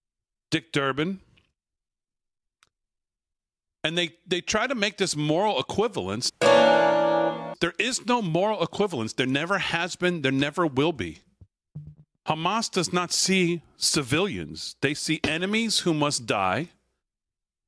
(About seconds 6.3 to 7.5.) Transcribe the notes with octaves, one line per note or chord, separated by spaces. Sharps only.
E3 A#3 C#4 D4